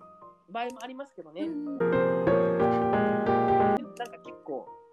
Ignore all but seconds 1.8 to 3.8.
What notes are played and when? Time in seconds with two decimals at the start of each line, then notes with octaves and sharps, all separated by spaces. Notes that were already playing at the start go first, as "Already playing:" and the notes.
Already playing: C3 F3 A#3 G#4 A#4
1.92 C3 C5
2.27 F3 A#3 C#5
2.60 A#2 G4
2.82 G4
2.93 G#3
3.26 A#2 G4
3.48 G4
3.60 G#3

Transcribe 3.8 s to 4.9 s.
でもなんか結構